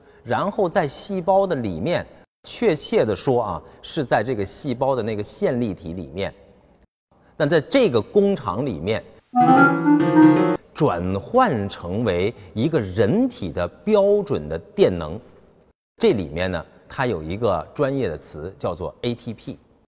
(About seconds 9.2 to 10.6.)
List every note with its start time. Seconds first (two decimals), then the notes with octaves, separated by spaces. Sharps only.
9.35 B3
9.40 E3
9.46 F3 C4
9.56 E3 F#3 C#4
9.85 D4
10.00 D#3 F3
10.15 D#4
10.22 D#3 F3
10.36 F#3